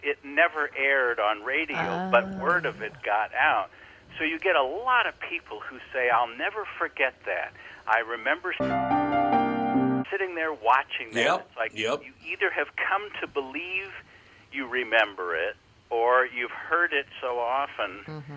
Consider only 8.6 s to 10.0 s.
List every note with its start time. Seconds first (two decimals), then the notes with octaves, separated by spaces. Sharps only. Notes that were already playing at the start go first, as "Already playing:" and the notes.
Already playing: C2 D5
8.70 F5
8.91 D4 G5
9.12 F5
9.32 A#3 G5
9.74 C3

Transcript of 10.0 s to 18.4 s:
sitting there watching that. Yep, It's like yep. you either have come to believe you remember it, or you've heard it so often.